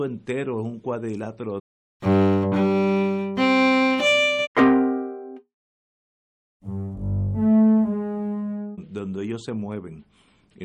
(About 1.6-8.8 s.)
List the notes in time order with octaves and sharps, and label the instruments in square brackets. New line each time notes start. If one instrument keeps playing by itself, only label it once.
[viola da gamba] G2
G3
C4
D5
[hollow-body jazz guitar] C4 G4 A#4 D#5 F#5 C6
[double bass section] G2
G1
A3
G#3